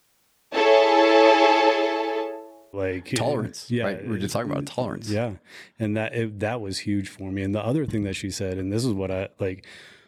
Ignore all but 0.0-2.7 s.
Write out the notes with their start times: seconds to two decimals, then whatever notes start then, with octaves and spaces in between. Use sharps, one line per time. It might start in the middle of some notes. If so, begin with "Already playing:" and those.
0.54 E4 G#4 A4 C#5 A5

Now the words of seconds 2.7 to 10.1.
Like tolerance right we we're just talking about tolerance yeah, and that it, that was huge for me. And the other thing that she said, and this is what I like,